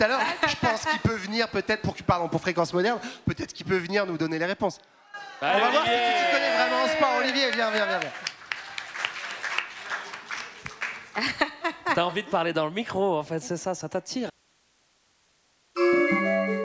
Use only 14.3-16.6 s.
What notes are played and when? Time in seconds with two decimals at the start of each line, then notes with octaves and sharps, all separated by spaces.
15.76 F4 C#5 C6 D6 E6
15.93 D4
16.08 G3 E4 C7
16.24 E5
16.47 A4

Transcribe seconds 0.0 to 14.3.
à l'heure. Je pense qu'il peut venir peut-être pour, pardon, pour Fréquence Moderne, peut-être qu'il peut venir nous donner les réponses. Bah, On va voir si tu t'y connais vraiment en sport. Olivier, viens, viens, viens. viens. T'as envie de parler dans le micro, en fait, c'est ça, ça t'attire.